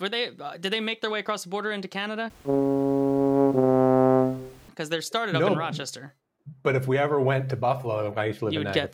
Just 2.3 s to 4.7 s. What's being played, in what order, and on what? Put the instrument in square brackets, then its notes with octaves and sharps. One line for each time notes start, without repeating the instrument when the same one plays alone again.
[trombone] C#3
C3